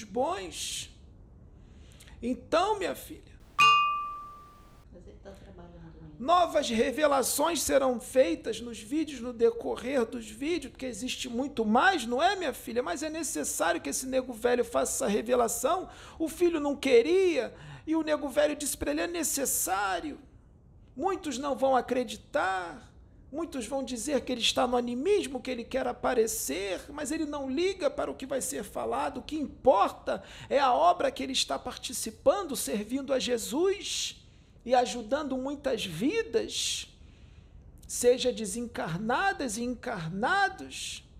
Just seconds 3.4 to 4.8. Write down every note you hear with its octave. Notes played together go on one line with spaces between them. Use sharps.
D6 D#7 F7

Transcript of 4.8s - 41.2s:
Mas ele está trabalhando nisso. Novas revelações serão feitas nos vídeos, no decorrer dos vídeos, porque existe muito mais, não é, minha filha? Mas é necessário que esse nego velho faça essa revelação. O filho não queria, e o nego velho disse para ele: é necessário. Muitos não vão acreditar. Muitos vão dizer que ele está no animismo, que ele quer aparecer, mas ele não liga para o que vai ser falado. O que importa é a obra que ele está participando, servindo a Jesus e ajudando muitas vidas, seja desencarnadas e encarnados.